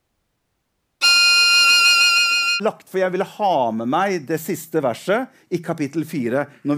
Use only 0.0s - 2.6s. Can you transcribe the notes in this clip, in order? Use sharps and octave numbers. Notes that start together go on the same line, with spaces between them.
F6 D#7